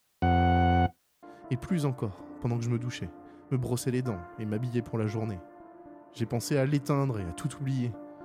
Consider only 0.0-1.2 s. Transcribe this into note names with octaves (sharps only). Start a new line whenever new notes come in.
F2 F#5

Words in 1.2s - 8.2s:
et plus encore, pendant que je me douchais, me brossais les dents et m'habillais pour la journée. J'ai pensé à l'éteindre et à tout oublier,